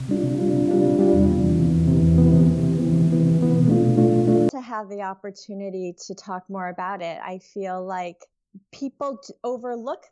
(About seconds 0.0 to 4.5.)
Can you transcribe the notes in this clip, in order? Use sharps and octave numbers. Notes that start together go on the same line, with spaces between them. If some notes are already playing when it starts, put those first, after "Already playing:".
Already playing: C3
G3 D4 F4
C3
G3 D4 F4
C3
G3 D4 F4
C3
G3 D4 F4
E2
C3 E3 B3
E2
C3 E3 B3
E2
C3 E3 B3
E2
C3 E3 B3
C3
E3 B3
C3
E3 B3
C3
E3 B3
C3
E3 B3
B2
A3 D4 F4
B2
A3 D4 F4
B2
A3 D4 F4